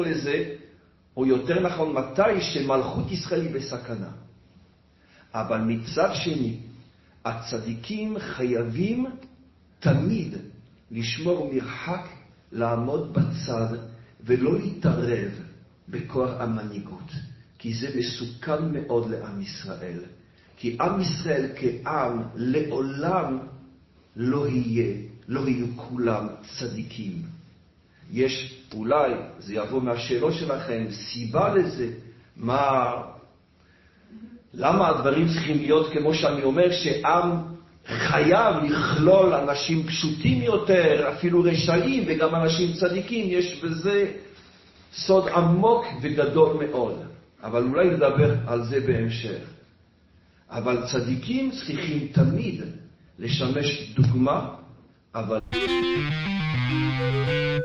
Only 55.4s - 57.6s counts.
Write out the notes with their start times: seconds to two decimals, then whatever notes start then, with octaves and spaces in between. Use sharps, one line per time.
55.53 B3 F4
55.60 G4
55.67 C4 F4
55.82 C4
55.96 D3
56.11 D#3
56.26 G3
56.40 D#3
56.54 B2
56.69 C3 D#4
56.98 B4
57.12 G#4
57.25 D3 B4